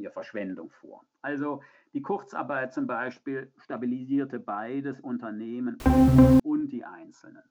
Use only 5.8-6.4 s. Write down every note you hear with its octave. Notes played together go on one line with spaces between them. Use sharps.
D2 C4
C3
C4